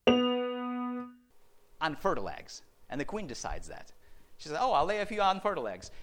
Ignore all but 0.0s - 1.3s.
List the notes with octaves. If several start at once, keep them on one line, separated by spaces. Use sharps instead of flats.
B3 F7